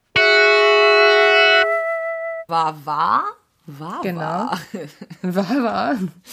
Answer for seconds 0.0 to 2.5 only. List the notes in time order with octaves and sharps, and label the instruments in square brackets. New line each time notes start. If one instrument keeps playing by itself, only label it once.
[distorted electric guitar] F#4 [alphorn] G#4 [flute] E5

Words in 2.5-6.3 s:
wahr war. War, genau. war.